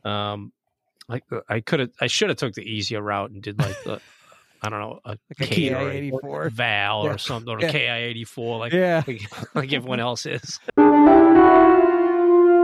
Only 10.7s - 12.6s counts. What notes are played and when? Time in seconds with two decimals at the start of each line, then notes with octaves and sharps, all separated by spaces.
10.77 D4 G#4
10.92 D4
11.06 E4 G4
11.35 F#4
11.65 F4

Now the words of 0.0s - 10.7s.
Um, like I could have, I should have took the easier route and did like the, I don't know, a Like a K or a KI-84. Val Yeah. or something, or yeah. KI eighty four, like Yeah, like, like everyone else is.